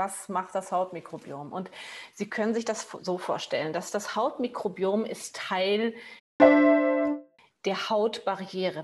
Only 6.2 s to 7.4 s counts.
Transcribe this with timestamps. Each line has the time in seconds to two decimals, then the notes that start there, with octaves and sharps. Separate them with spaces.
6.40 D4 C5 E5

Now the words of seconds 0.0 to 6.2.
Was macht das Hautmikrobiom? Und Sie können sich das so vorstellen, dass das Hautmikrobiom ist Teil